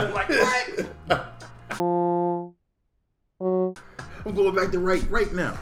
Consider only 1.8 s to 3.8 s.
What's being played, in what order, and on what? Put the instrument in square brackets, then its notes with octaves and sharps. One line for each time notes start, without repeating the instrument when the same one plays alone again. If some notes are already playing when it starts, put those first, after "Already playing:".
Already playing: [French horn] F3
F#3